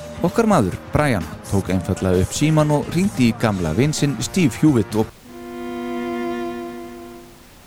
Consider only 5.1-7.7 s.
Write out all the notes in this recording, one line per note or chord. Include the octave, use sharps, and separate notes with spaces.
B3 F4